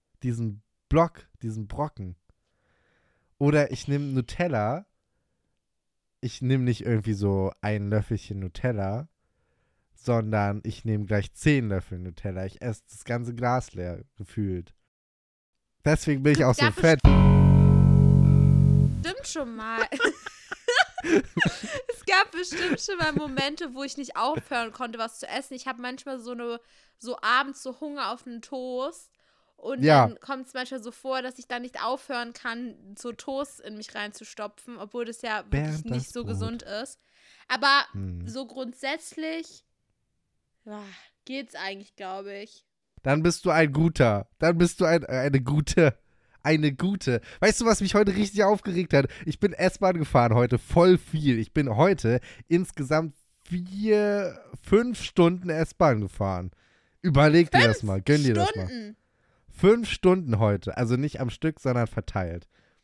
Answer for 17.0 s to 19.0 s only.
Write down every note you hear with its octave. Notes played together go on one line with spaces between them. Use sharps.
F#1 C#3